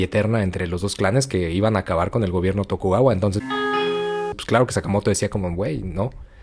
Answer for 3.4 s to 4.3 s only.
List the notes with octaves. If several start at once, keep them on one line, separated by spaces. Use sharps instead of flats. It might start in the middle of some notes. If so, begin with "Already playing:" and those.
Already playing: C3
G#4
F3 G#4